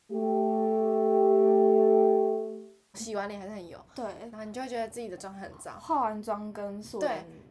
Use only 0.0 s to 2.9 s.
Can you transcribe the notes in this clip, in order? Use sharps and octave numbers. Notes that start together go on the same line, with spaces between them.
A3 G4